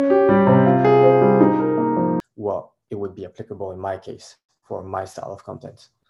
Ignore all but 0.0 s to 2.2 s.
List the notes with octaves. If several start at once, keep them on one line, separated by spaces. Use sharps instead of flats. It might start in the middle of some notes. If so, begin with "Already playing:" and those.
Already playing: C#4
G4
G3
C3
F4
G#4
C4
G3
D#4
A#4
A#3
F3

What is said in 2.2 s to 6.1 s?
what it would be applicable in my case for my style of content